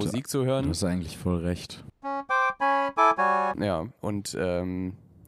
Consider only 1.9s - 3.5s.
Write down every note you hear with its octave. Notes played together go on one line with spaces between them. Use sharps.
C#4
C5 G5 D6
C#4 C#5 G#5 B5
E4 A4 G#5 D6
G3 F#4 C#5 G#5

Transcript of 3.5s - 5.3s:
Ja, und ähm,